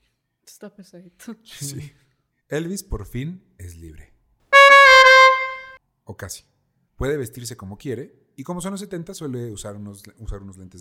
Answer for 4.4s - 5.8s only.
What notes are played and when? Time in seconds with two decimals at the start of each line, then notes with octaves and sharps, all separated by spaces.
4.53 C#5
4.70 C#5
4.87 C5
5.04 C5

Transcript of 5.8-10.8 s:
O casi. Puede vestirse como quiere y como son los 70 suele usar unos, usar unos lentes